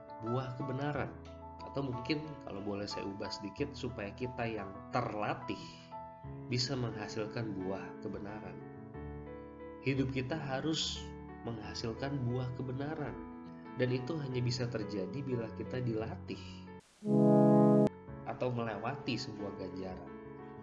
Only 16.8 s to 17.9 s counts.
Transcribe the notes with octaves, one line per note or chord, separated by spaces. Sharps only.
C#3 E3 G#3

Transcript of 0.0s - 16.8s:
buah kebenaran atau mungkin kalau boleh saya ubah sedikit supaya kita yang terlatih bisa menghasilkan buah kebenaran. Hidup kita harus menghasilkan buah kebenaran dan itu hanya bisa terjadi bila kita dilatih